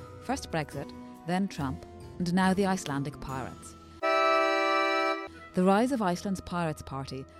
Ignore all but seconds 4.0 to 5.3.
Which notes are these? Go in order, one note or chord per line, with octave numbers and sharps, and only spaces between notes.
E4 G4 D5 E5 E6